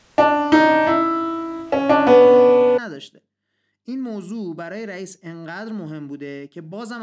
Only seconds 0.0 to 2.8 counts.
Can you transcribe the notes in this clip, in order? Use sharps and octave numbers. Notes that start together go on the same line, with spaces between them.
D4
D#4
E4
C#4
D4
B3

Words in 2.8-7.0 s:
نداشته. این موضوع برای رئیس انقدر مهم بوده که بازم